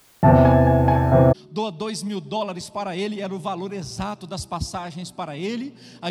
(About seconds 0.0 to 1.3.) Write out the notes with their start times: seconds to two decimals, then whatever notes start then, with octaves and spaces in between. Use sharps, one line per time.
0.23 E2 C3 E3 A5
0.45 G#5
0.67 G#5
0.88 G#5
1.12 C3 E3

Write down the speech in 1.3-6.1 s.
doa dois mil dólares para ele, era o valor exato das passagens para ele, a